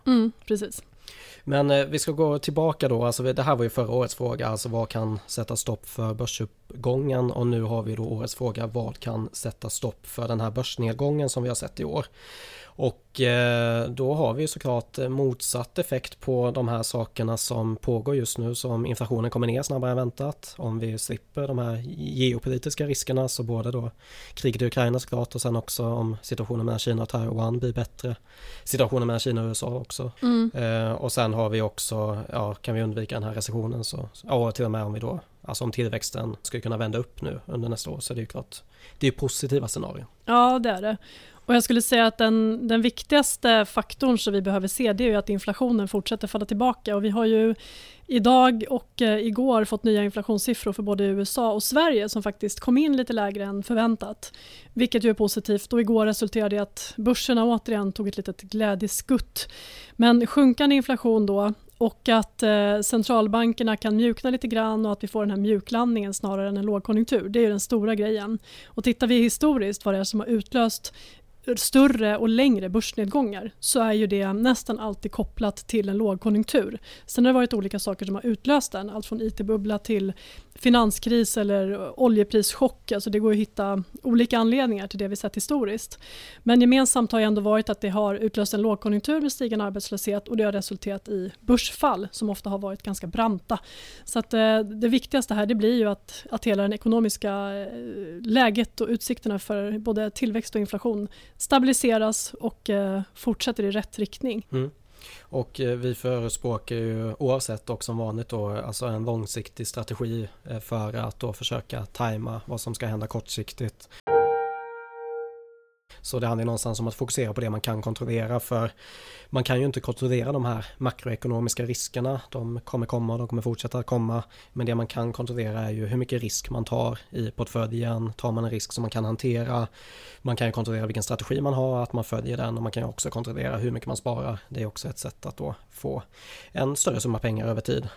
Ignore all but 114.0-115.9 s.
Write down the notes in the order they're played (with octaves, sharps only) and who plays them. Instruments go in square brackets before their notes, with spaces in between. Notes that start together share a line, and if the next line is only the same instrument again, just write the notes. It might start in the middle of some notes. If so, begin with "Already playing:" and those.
[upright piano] A#4 G5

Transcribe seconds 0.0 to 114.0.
Mm, precis. Men eh, vi ska gå tillbaka då, alltså det här var ju förra årets fråga, alltså vad kan sätta stopp för börsuppgången? Och nu har vi då årets fråga, vad kan sätta stopp för den här börsnedgången som vi har sett i år? Och eh, då har vi såklart motsatt effekt på de här sakerna som pågår just nu som inflationen kommer ner snabbare än väntat. Om vi slipper de här geopolitiska riskerna så både då kriget i Ukraina såklart och sen också om situationen mellan Kina och Taiwan blir bättre. Situationen mellan Kina och USA också. Mm. Eh, och sen har vi också, ja kan vi undvika den här recessionen så, ja till och med om vi då Alltså om tillväxten skulle kunna vända upp nu under nästa år så är det ju klart Det är positiva scenarier. Ja det är det. Och jag skulle säga att den, den viktigaste faktorn som vi behöver se det är ju att inflationen fortsätter falla tillbaka och vi har ju idag och eh, igår fått nya inflationssiffror för både USA och Sverige som faktiskt kom in lite lägre än förväntat. Vilket ju är positivt och igår resulterade i att börserna återigen tog ett litet glädjeskutt. Men sjunkande inflation då och att eh, centralbankerna kan mjukna lite grann och att vi får den här mjuklandningen snarare än en lågkonjunktur. Det är den stora grejen. Och tittar vi historiskt vad det är som har utlöst större och längre börsnedgångar så är ju det nästan alltid kopplat till en lågkonjunktur. Sen har det varit olika saker som har utlöst den, allt från IT-bubbla till finanskris eller oljeprischock. Alltså det går att hitta olika anledningar till det vi sett historiskt. Men gemensamt har ändå varit att det har utlöst en lågkonjunktur med stigande arbetslöshet och det har resulterat i börsfall som ofta har varit ganska branta. Så att eh, det viktigaste här det blir ju att, att hela det ekonomiska eh, läget och utsikterna för både tillväxt och inflation stabiliseras och eh, fortsätter i rätt riktning. Mm. Och eh, vi förespråkar ju oavsett och som vanligt då alltså en långsiktig strategi eh, för att då försöka tajma vad som ska hända kortsiktigt.